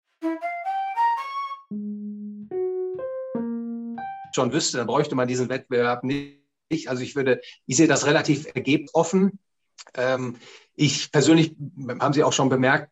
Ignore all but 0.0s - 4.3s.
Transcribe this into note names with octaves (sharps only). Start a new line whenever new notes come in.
E4
F5
G5
A#5
C#6
G#3
F#4
C5
A#3
G5